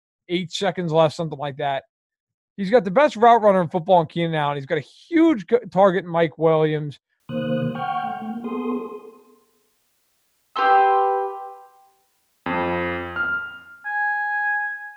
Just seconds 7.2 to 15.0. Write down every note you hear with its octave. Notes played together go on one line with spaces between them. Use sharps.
C3 D#3 A#3 C5 D#6 F#6
F#5 G5 C#6 F6 G6
A3
A#3
B3 G#4 A4 C6 D#6
G4 B4 C6 E6
F2
F6
G#5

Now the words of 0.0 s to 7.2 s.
eight seconds left, something like that. He's got the best route runner in football in Keenan Allen. He's got a huge target in Mike Williams.